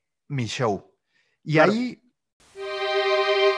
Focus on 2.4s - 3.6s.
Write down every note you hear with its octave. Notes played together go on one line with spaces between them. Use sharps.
G4 D#5 G5 C6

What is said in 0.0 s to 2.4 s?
mi show? Y ahí